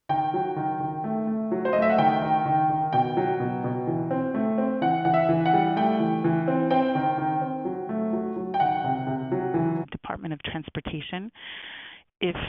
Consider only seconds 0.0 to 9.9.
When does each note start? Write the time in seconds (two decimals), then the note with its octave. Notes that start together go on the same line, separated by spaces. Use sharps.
0.09 D#3 G5
0.34 F#3
0.56 D#3
0.80 D#3
1.04 A3
1.27 A3
1.51 F#3
1.65 C5
1.73 A3 D#5
1.82 E5
1.89 F#5
1.98 D#3 G5
2.22 D#3
2.46 D#3
2.70 D#3
2.93 B2 G5
3.17 F#3
3.40 B2
3.64 B2
3.87 E3
4.11 C4
4.35 A3
4.58 C4
4.81 E3 F#5
5.05 E3 F#5
5.14 E5
5.29 E3
5.46 F#5
5.54 G3
5.77 A3 G5
6.00 E3
6.24 E3
6.48 C4
6.70 C4 G5
6.95 D#3
7.18 D#3
7.41 C4
7.65 F#3
7.89 A3
8.13 F#3
8.36 F#3
8.54 G5
8.60 D#3 F#5
8.84 C3
9.07 C3
9.32 F#3
9.54 E3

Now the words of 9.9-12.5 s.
Department of Transportation. If